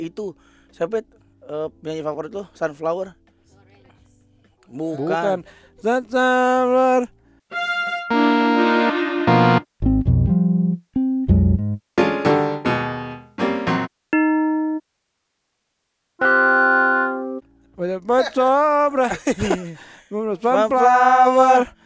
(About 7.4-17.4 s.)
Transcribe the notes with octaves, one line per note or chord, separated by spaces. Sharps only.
F5
A#3 D4 E4
D4 D#4 F4
B2 F3 A#3
G#1 C4
B1 F2 B2
F3 G3
C4
B1 F2 F#3 G#3
G#2
G#3 C#4 D4 F4 A4
D3 D#3 G3 F#4 A4
D#2 B2 G#3
G3 A#3 C4 C#4
A#1 F#3 C4 C6
D#4
C4 F4 G4 F#6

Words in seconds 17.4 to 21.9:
Banyak bacobra Sunflower